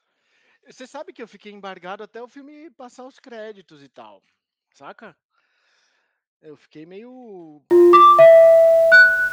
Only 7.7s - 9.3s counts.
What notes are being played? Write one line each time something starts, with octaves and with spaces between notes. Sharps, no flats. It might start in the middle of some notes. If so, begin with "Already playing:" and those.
F4
D6
E5
F#6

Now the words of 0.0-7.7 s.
Você sabe que eu fiquei embargado até o filme passar os créditos e tal, saca? Eu fiquei meio.